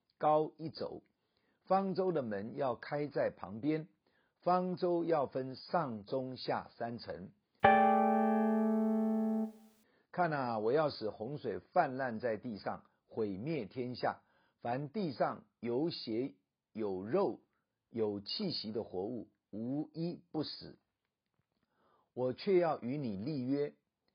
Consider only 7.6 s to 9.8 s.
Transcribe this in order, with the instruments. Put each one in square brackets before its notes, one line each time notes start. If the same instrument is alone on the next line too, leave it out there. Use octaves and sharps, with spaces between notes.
[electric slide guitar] A3 G#4 D5 G5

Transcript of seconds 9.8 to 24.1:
看哪，我要使洪水泛滥在地上，毁灭天下。凡地上有血、有肉、有气息的活物，无一不死。我却要与你立约，